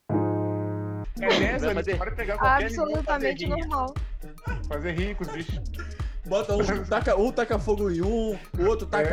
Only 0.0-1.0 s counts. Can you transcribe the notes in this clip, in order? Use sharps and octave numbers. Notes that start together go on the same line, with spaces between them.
G#2 F3 G#3 D#4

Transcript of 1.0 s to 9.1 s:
É 10 anos, fazer... pode pegar qualquer Absolutamente normal. Fazer os bichos. Bota um, taca, um taca fogo em um, o outro taca é.